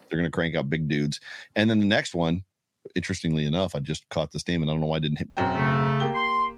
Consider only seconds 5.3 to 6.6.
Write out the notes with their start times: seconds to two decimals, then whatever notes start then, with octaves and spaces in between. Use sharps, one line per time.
5.37 E1 F#2 C4
5.56 C#3 A3
6.00 A#3 G4 G7
6.15 C6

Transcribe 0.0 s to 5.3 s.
they're going to crank out big dudes. And then the next one, interestingly enough, I just caught this name, and I don't know why it didn't hit